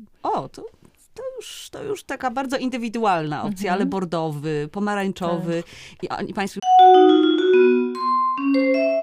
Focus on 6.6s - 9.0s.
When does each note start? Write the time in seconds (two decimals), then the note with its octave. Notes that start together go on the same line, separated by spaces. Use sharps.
6.62 F#5
6.79 F#4
6.94 D#4
7.09 F4
7.23 F4
7.38 F#4
7.53 B3
7.95 C6
8.38 C#4
8.54 C5
8.74 E5